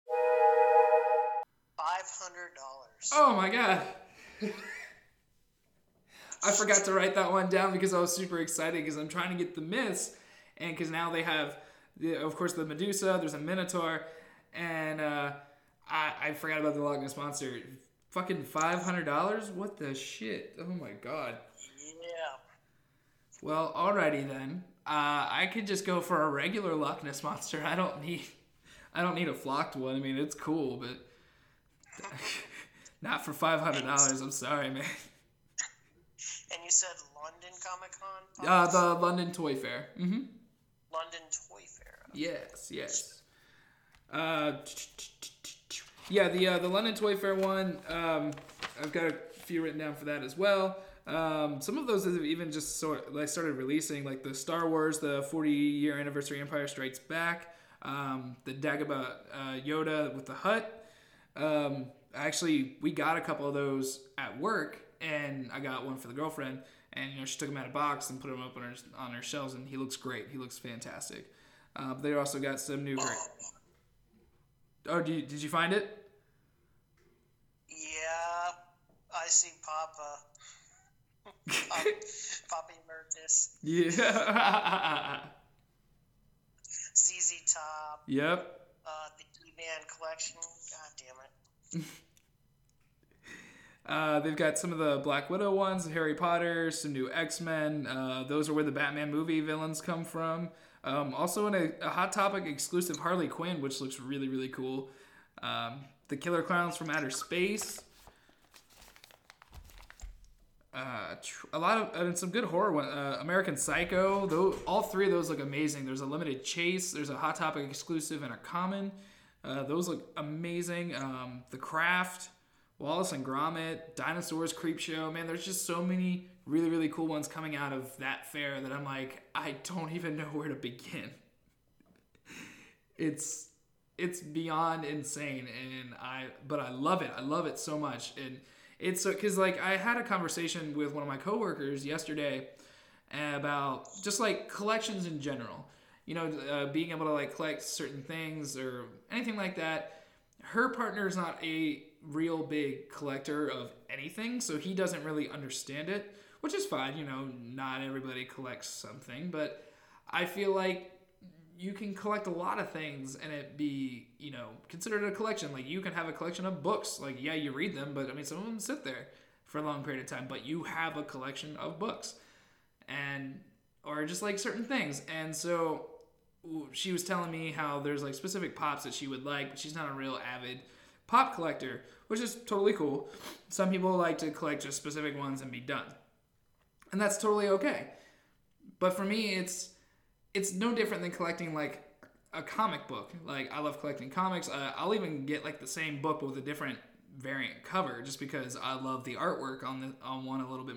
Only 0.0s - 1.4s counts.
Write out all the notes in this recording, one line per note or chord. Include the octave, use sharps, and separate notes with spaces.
A#4 B4 D#5 G#5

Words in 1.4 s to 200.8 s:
Five hundred dollars. Oh my god. I forgot to write that one down because I was super excited because I'm trying to get the myths, and because now they have, the, of course, the Medusa. There's a Minotaur, and uh, I I forgot about the Loch Ness monster. Fucking five hundred dollars? What the shit? Oh my god. Well, alrighty then. Uh, I could just go for a regular Loch Ness monster. I don't need, I don't need a flocked one. I mean, it's cool, but not for five hundred dollars. I'm sorry, man. And you said London Comic Con? Uh, the London Toy Fair. Mm-hmm. London Toy Fair. Yes, yes. Uh, yeah, the uh, the London Toy Fair one. Um, I've got a few written down for that as well. Um, some of those have even just sort like started releasing, like the Star Wars, the 40 year anniversary Empire Strikes Back, um, the Dagobah uh, Yoda with the hut. Um, actually, we got a couple of those at work, and I got one for the girlfriend, and you know she took them out of box and put them up on her on her shelves, and he looks great. He looks fantastic. Uh, they also got some new. Great. Oh, did you, did you find it? Yeah, I see Papa. Pop, Poppy Mertis. Yeah. ZZ Top. yep. Uh, the E-Man collection. God damn it. Uh, they've got some of the Black Widow ones, Harry Potter, some new X Men. Uh, those are where the Batman movie villains come from. Um, also, in a, a, Hot Topic exclusive Harley Quinn, which looks really, really cool. Um, the Killer Clowns from Outer Space. Uh, tr- a lot of and some good horror one. Uh, American Psycho. Though all three of those look amazing. There's a limited chase. There's a Hot Topic exclusive and a common. Uh, those look amazing. Um, the Craft. Wallace and Gromit, Dinosaurs Creep Show. Man, there's just so many really, really cool ones coming out of that fair that I'm like, I don't even know where to begin. It's it's beyond insane and I but I love it. I love it so much. And it's cuz like I had a conversation with one of my coworkers yesterday about just like collections in general. You know, uh, being able to like collect certain things or anything like that. Her partner is not a real big collector of anything, so he doesn't really understand it, which is fine. You know, not everybody collects something, but I feel like you can collect a lot of things and it be, you know, considered a collection. Like you can have a collection of books. Like, yeah, you read them, but I mean, some of them sit there for a long period of time, but you have a collection of books and, or just like certain things. And so she was telling me how there's like specific pops that she would like, but she's not a real avid pop collector, which is totally cool. Some people like to collect just specific ones and be done. And that's totally okay. But for me, it's it's no different than collecting like a comic book. Like I love collecting comics. Uh, I'll even get like the same book but with a different variant cover just because I love the artwork on the on one a little bit